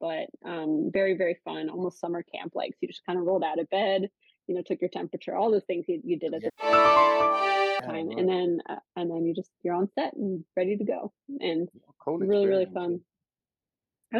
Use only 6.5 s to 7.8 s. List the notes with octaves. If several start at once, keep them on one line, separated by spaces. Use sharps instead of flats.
A3 E4 A4 D5
E6
D6
C6
D6
G4 D5 G5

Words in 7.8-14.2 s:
time. right. And then, uh, and then you just, you're on set and ready to go. And Cool really, really fun. I